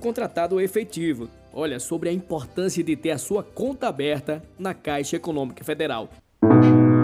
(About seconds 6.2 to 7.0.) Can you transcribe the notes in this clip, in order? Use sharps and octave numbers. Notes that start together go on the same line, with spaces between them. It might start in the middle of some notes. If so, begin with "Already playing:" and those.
A2
G#2 B2